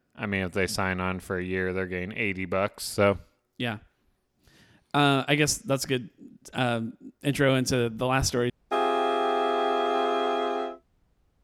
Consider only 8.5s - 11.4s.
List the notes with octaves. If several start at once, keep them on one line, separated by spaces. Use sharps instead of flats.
C4 F4 G4 G#4 E5